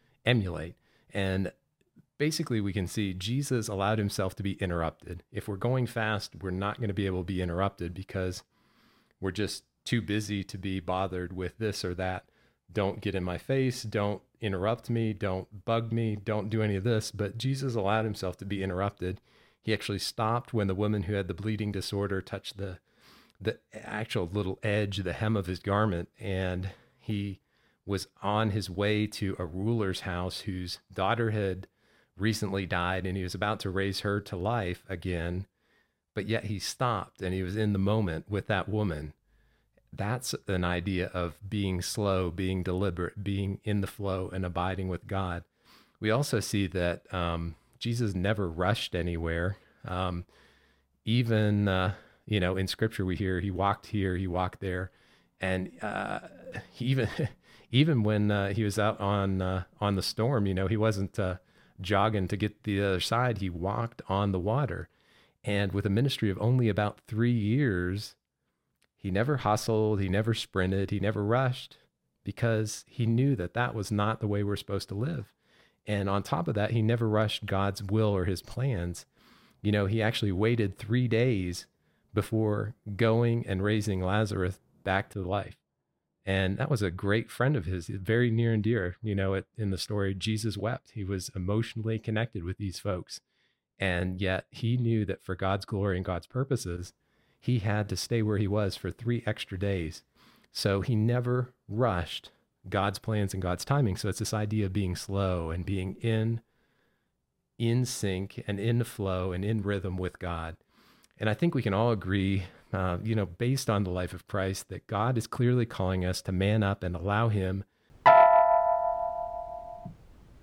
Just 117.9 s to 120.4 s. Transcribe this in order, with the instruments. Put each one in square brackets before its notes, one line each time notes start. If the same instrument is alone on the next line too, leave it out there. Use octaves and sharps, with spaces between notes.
[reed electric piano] E5 F5 A5 B5